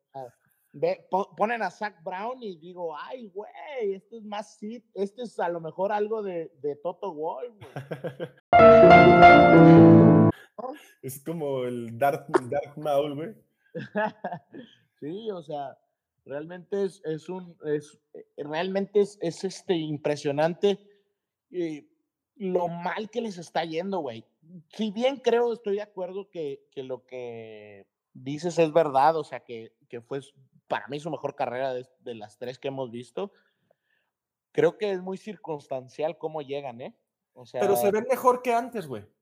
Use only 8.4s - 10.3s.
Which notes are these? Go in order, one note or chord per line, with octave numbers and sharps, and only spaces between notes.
F5
A#3 E5
F3
F5
F3
F5
D4
E3
A2
A2